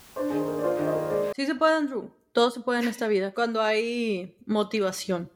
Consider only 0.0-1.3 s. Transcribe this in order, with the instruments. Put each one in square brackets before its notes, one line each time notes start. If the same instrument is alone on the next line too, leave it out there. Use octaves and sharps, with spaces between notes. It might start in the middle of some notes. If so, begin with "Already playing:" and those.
[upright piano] D4 [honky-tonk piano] C5
[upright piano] D#3 [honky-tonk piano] G#4
[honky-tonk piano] A#4
[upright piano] A#3
[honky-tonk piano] D5
[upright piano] F4 [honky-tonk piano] C5
[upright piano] D#3
[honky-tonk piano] D#5
[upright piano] A#3
[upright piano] G#3 [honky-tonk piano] D5